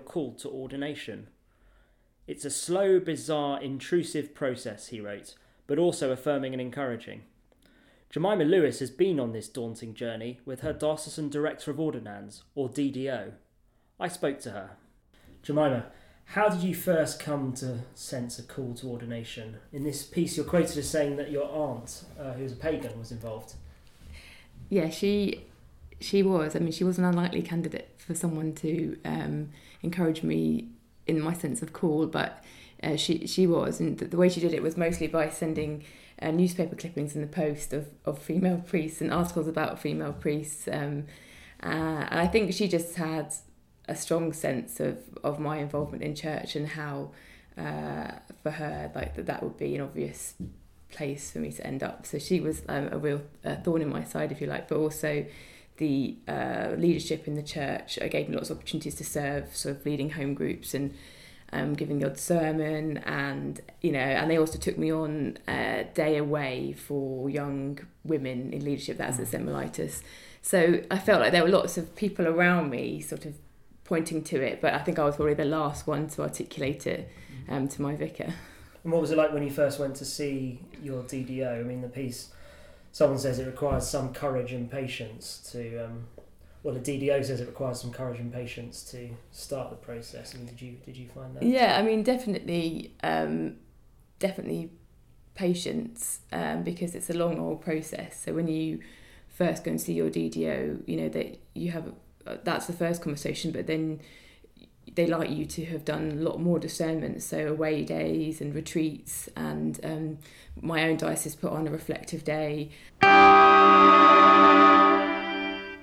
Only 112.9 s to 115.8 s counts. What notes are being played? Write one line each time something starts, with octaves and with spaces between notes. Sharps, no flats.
G3 D4 E4 G4 C#6 D#6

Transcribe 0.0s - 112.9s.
called to ordination. It's a slow, bizarre, intrusive process, he wrote, but also affirming and encouraging. Jemima Lewis has been on this daunting journey with her Diocesan Director of Ordinands, or DDO. I spoke to her. Jemima, how did you first come to sense a call to ordination? In this piece, you're quoted as saying that your aunt, uh, who was a pagan, was involved. Yeah, she she was. I mean, she was an unlikely candidate for someone to um, encourage me in my sense of call, but uh, she she was, and the way she did it was mostly by sending uh, newspaper clippings in the post of, of female priests and articles about female priests. Um, uh, and I think she just had a strong sense of, of my involvement in church and how uh, for her like that that would be an obvious place for me to end up. So she was um, a real thorn in my side, if you like, but also the uh, leadership in the church uh, gave me lots of opportunities to serve, sort of leading home groups and um, giving the odd sermon, and you know, and they also took me on a day away for young women in leadership. That's at St Mellitus. So I felt like there were lots of people around me, sort of pointing to it, but I think I was probably the last one to articulate it um, to my vicar. And what was it like when you first went to see your DDO? I mean, the piece, someone says it requires some courage and patience to. Um, well, the DDO says it requires some courage and patience to start the process. I mean, did you did you find that? Yeah, I mean, definitely, um, definitely patience um, because it's a long old process. So when you first go and see your DDO, you know that you have that's the first conversation, but then they like you to have done a lot more discernment, so away days and retreats, and um, my own diocese put on a reflective day.